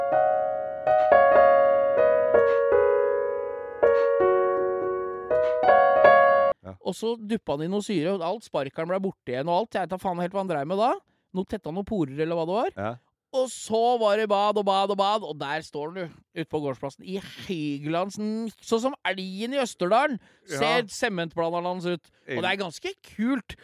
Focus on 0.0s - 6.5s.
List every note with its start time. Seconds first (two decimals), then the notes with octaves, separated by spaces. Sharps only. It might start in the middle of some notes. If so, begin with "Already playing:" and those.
Already playing: C#5 F5
0.12 D#5 F#5
0.87 D#5 F#5
1.12 C#5 F5
1.31 D#5
1.35 C#5 F5
1.97 B4 D#5
2.34 A#4 C#5
2.72 G#4 B4
3.83 A#4 C#5
4.20 F#4
4.57 F#4
4.81 F#4
5.31 B4 D#5
5.63 F#5
5.68 C#5 F5
5.96 D#5
6.04 C#5 F5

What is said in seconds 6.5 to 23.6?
Ja. Og så duppa han i noe syre, og alt sparkeren ble borte igjen og alt. Jeg vet da faen helt hva han dreiv med da. Noe tetta noen porer, eller hva det var. Ja. Og så var det bad og bad og bad, og der står han, du. Ute på gårdsplassen. I høyglands. Sånn som elgen i Østerdalen. Ser sementblanderen hans ut. Og det er ganske kult.